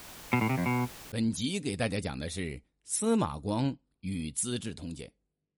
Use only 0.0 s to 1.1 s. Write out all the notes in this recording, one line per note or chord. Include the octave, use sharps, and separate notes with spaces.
B2
A2
C3
F2
B2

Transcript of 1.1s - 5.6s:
本集给大家讲的是司马光与《资治通鉴》。